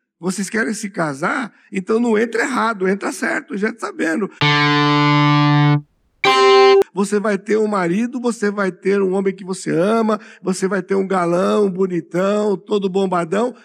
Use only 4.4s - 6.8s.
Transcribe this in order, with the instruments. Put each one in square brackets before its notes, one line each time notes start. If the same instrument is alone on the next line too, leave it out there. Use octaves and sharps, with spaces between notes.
[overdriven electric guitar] D3
[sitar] G4 [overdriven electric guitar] G5 C6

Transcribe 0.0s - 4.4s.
vocês querem se casar? Então não entra errado, entra certo, já está sabendo.